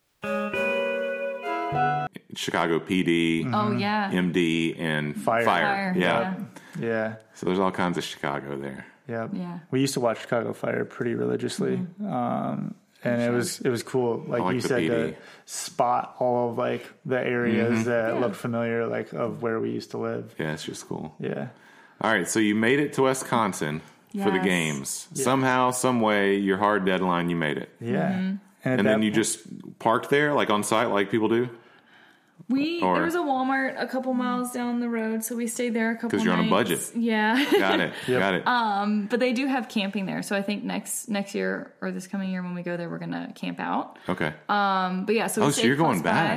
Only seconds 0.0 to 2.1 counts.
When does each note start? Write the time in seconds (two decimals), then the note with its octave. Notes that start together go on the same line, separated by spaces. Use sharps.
0.24 G#3 C#5
0.54 A#3 G4 B4 C#5
1.43 E4 G#4 F5
1.72 D3 B3 E5 F#5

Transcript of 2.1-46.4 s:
Chicago PD, Oh yeah. MD, and Fire. Fire, Yeah. yeah. So there's all kinds of Chicago there. Yeah. Yeah. We used to watch Chicago Fire pretty religiously. Um, and it was it was cool, like, like you said, PD. to spot all of like the areas that Yeah. looked familiar, like of where we used to live. Yeah, it's just cool. Yeah, All right, so you made it to Wisconsin for the Yes. games. Somehow, some way, your hard deadline, you made it. yeah. Mm-hmm. at And then you point- just parked there, like on site, like people do? We Or- there was a Walmart a couple miles down the road, so we stayed there a couple. Because you're on a budget. Yeah. Got it. Got it. Um, but they do have camping there, so I think next next year or this coming year when we go there, we're gonna camp out. okay. Um, but yeah, so we Oh, so you're going close by.